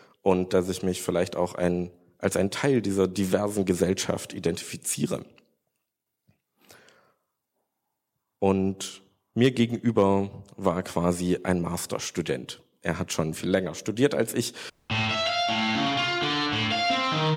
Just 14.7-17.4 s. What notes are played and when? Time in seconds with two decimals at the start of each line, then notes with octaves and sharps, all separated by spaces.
14.91 A2
15.11 E5
15.27 F5
15.49 A2
15.75 C#3
15.97 F4
16.22 D3
16.52 A2
16.72 F5
16.90 C4
17.12 D#3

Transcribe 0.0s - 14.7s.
und dass ich mich vielleicht auch ein, als ein Teil dieser diversen Gesellschaft identifiziere. Und mir gegenüber war quasi ein Masterstudent. Er hat schon viel länger studiert als ich